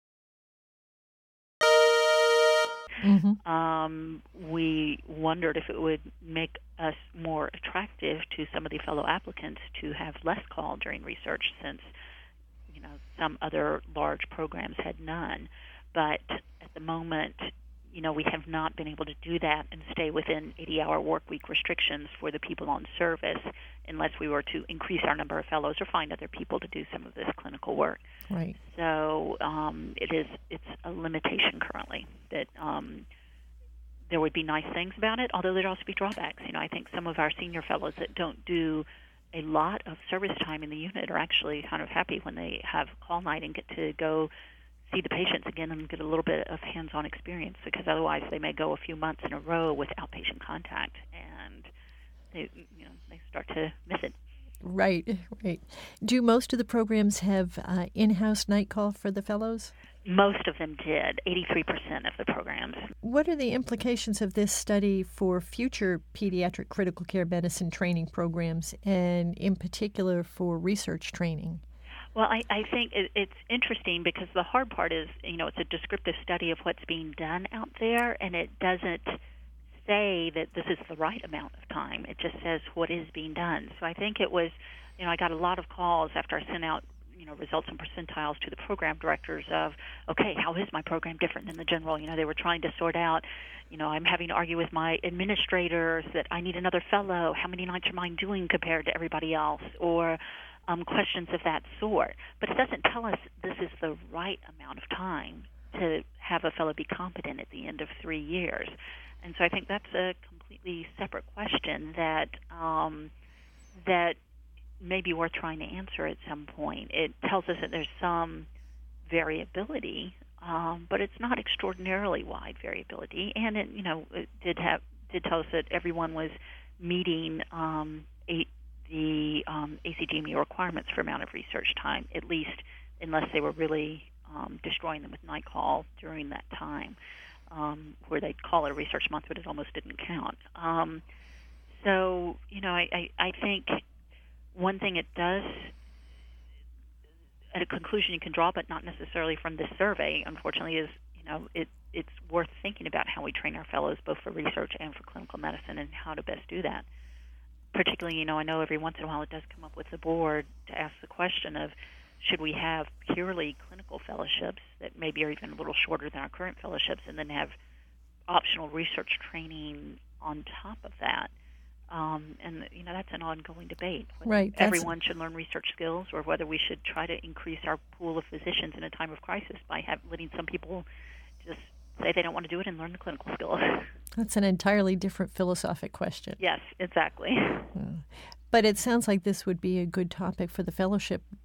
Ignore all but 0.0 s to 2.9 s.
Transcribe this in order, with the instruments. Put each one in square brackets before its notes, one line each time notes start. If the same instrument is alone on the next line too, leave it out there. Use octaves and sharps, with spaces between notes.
[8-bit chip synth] A#4 D#5